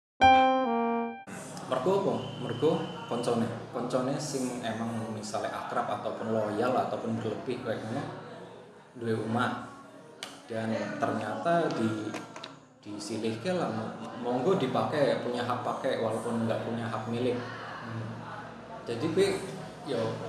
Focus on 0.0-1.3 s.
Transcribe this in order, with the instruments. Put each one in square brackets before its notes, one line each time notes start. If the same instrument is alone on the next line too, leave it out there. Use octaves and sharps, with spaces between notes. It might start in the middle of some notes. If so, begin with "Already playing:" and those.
[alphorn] C4 [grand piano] G5
[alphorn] A#3